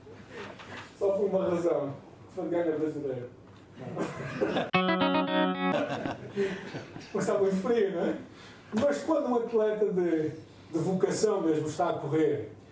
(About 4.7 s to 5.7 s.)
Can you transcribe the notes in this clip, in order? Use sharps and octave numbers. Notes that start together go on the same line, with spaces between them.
F#3 F#4
E4
C#4 D#4
D#4
F#3 D#4
C#4